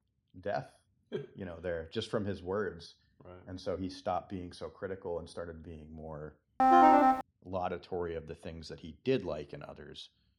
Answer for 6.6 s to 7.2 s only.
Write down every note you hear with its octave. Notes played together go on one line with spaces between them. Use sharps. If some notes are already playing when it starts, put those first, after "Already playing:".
Already playing: C4
F4
D#4
D4
C4